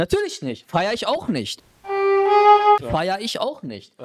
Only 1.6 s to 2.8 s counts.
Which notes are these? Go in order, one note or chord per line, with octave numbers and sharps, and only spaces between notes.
G4
G#4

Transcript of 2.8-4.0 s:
Feier ich auch nicht.